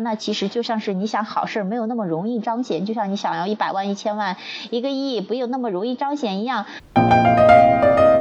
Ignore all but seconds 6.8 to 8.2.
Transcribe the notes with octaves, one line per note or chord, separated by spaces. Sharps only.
A#1 A#2 F3 G5
G5
F5
D#5
F5
D5
D#5